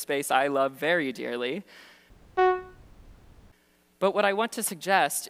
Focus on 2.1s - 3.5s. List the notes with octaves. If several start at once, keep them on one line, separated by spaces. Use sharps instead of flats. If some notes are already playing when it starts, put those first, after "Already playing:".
F#4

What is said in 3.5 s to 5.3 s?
But what I want to suggest